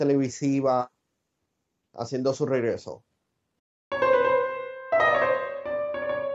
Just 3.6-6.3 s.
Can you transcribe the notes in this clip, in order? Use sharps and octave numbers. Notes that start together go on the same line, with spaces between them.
C#5
C5
B4
C5
E5
D#5
D5
C#5
C5
D5
C#5
D5
C#5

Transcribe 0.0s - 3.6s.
televisivas haciendo su regreso.